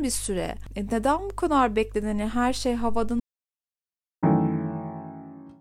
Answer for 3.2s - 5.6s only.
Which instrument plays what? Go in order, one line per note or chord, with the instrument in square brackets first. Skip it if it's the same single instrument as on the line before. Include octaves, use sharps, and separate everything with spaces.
[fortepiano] F#2 D#3 E3 A3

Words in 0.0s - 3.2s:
bir süre. E neden bu kadar bekledin? Hani her şey havada